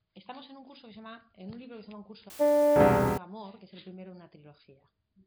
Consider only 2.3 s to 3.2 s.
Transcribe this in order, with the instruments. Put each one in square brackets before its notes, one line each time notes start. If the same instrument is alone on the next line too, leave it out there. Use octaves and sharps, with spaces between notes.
[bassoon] D4
[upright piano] E1 C2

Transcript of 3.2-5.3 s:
de amor, que es el primero de una trilogía.